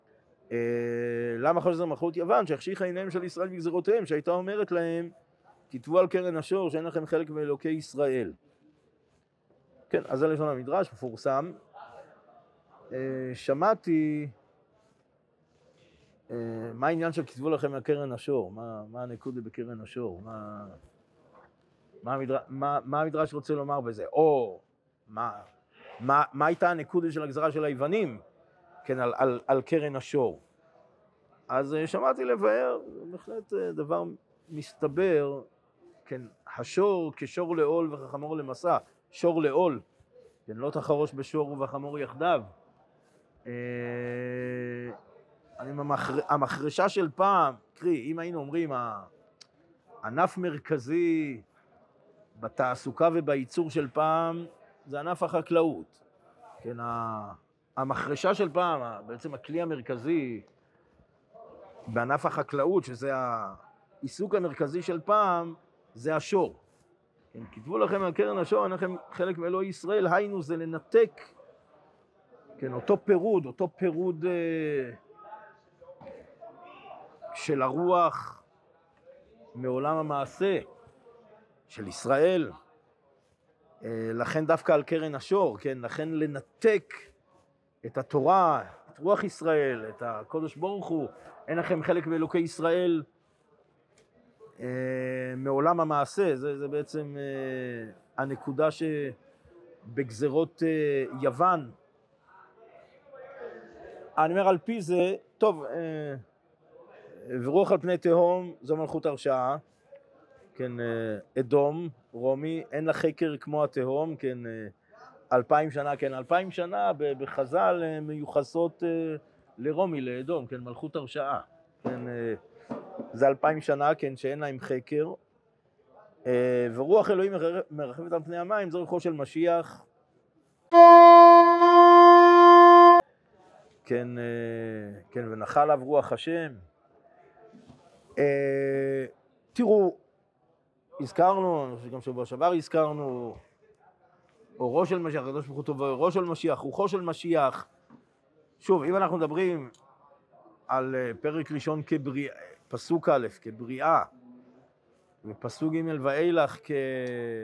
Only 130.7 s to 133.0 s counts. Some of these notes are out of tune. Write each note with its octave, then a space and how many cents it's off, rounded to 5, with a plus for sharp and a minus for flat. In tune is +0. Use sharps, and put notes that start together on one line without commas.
F4 -35
F4 -5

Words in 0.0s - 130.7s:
אה, למה חושך זו מלכות יוון? שהחשיכה עיניהם של ישראל בגזרותיהם, שהייתה אומרת להם, כתבו על קרן השור שאין לכם חלק מאלוקי ישראל. כן, אז זה לשון המדרש, מפורסם. שמעתי מה העניין של כתבו לכם מהקרן השור? מה, מה הנקודה בקרן השור? מה, מה, המדרש, מה, מה המדרש רוצה לומר בזה? או מה, מה, מה הייתה הנקודה של הגזרה של היוונים, כן, על, על, על קרן השור? אז אה, שמעתי לבאר, בהחלט אה, דבר מסתבר, כן, השור כשור לעול וכחמור למסע, שור לעול, כן, לא תחרוש בשור ובחמור יחדיו. אני המחר... המחרשה של פעם, קרי, אם היינו אומרים, ענף מרכזי בתעסוקה ובייצור של פעם, זה ענף החקלאות. כן, המחרשה של פעם, בעצם הכלי המרכזי בענף החקלאות, שזה העיסוק המרכזי של פעם, זה השור. כן, כתבו לכם על קרן השור, אין לכם חלק מאלוהי ישראל, היינו זה לנתק, כן, אותו פירוד, אותו פירוד... אה, של הרוח מעולם המעשה של ישראל. אה, לכן דווקא על קרן השור, כן? לכן לנתק את התורה, את רוח ישראל, את הקודש ברוך הוא, אין לכם חלק באלוקי ישראל אה, מעולם המעשה, זה, זה בעצם אה, הנקודה שבגזרות יוון. אני אומר על פי זה, טוב, ורוח על פני תהום זו מלכות הרשעה, כן, אה, אדום, רומי, אין לה חקר כמו התהום, כן, אה, אלפיים שנה, כן, אלפיים שנה בחז"ל אה, מיוחסות לרומי, לאדום, כן, מלכות הרשעה, כן, זה אלפיים שנה, כן, שאין להם חקר, ורוח אלוהים מרחבת על פני המים, זו רוחו של משיח,